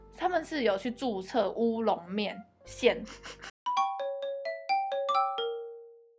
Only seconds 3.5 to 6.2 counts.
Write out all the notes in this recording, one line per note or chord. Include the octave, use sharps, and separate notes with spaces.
B5
G5 C#6
C#5
C#5
E5
G5
C#5
D6
G5 E6
A#4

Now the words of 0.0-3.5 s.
他们是有去注册乌龙面县，